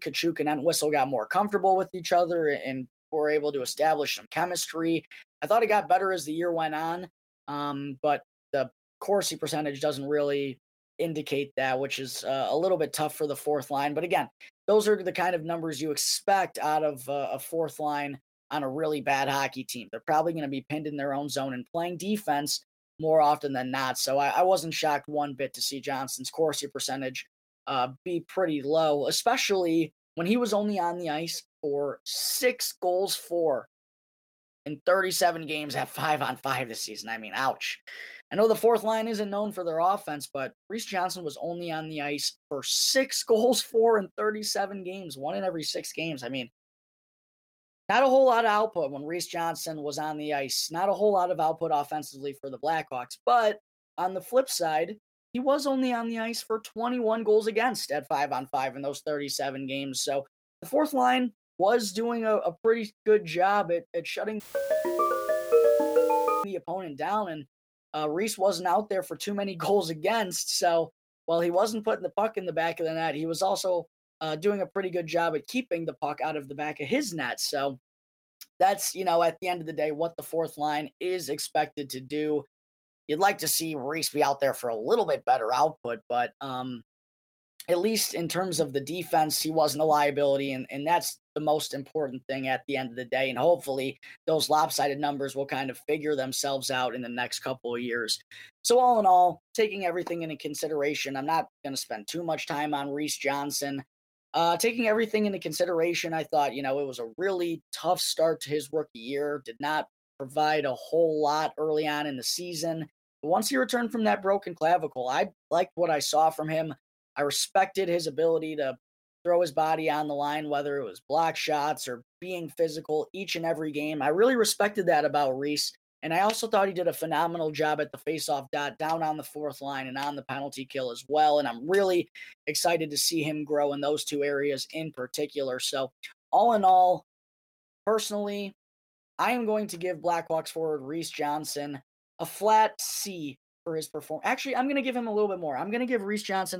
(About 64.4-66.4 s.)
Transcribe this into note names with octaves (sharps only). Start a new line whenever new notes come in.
C#5
D#5
F4
G#4
C5
D#5
A#4
D5
D#4
B4
A5
A4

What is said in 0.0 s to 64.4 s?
Kachuk, and Entwistle got more comfortable with each other and were able to establish some chemistry, I thought it got better as the year went on. Um, but the Corsi percentage doesn't really indicate that, which is uh, a little bit tough for the fourth line. But again, those are the kind of numbers you expect out of uh, a fourth line on a really bad hockey team. They're probably going to be pinned in their own zone and playing defense more often than not. So I, I wasn't shocked one bit to see Johnson's Corsi percentage uh, be pretty low, especially when he was only on the ice for six goals for in 37 games at five on five this season. I mean, ouch. I know the fourth line isn't known for their offense, but Reese Johnson was only on the ice for six goals for in 37 games, one in every six games. I mean, not a whole lot of output when Reese Johnson was on the ice. Not a whole lot of output offensively for the Blackhawks. But on the flip side, he was only on the ice for 21 goals against at five on five in those 37 games. So the fourth line was doing a, a pretty good job at, at shutting